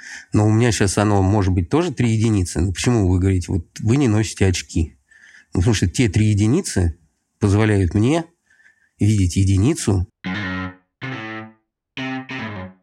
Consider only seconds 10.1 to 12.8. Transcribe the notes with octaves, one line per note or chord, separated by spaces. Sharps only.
F#2
G#2
F#2
C3
A2
C3
C3
A2
G#2
F#2